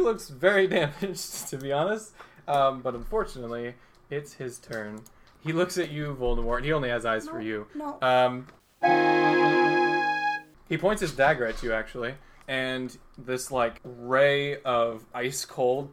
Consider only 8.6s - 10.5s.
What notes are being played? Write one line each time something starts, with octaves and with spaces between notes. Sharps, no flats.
D#3 C4 F4 C#5 F5 G5 G#5